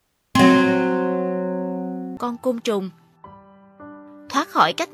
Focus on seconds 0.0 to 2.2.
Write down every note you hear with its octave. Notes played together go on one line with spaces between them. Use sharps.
F#3 C4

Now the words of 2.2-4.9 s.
con côn trùng. Thoát khỏi cách